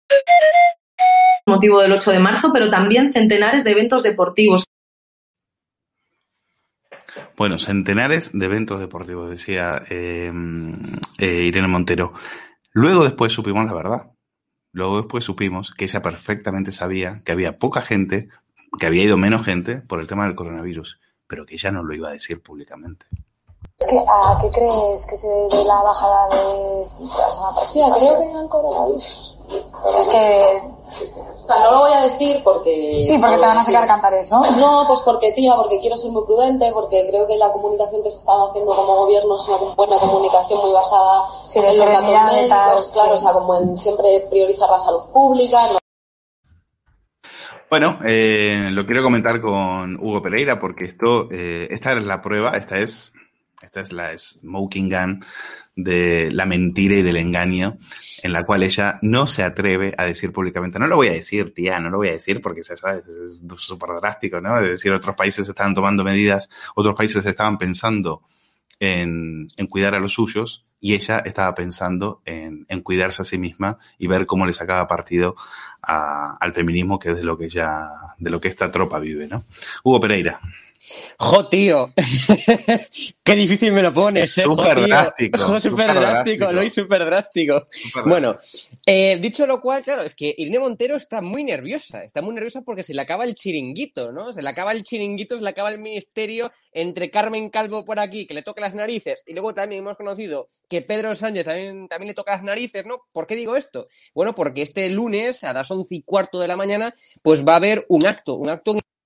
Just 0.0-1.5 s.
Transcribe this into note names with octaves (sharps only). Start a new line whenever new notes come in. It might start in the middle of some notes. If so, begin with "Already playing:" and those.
C#5
F5
D#5
F5
F#5